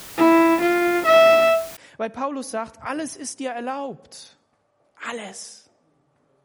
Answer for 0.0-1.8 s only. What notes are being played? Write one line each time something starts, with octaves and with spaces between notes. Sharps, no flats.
E4
F4
E5